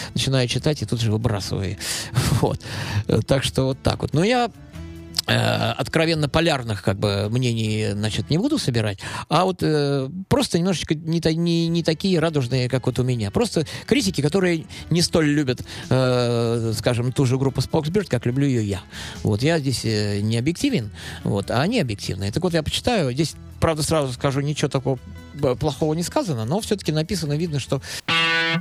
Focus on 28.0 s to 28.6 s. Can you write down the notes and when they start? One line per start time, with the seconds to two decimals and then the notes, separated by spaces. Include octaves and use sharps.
28.10 E3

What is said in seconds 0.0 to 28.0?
начинаю читать и тут же выбрасываю. Вот. Так что вот так вот. Но я откровенно полярных как бы мнений значит не буду собирать, а вот э, просто немножечко не, не, не такие радужные, как вот у меня. Просто критики, которые не столь любят, э, скажем, ту же группу Spoxbird, как люблю ее я. Вот я здесь э, не объективен, вот, а они объективные. Так вот я почитаю, здесь Правда, сразу скажу, ничего такого э, плохого не сказано, но все-таки написано, видно, что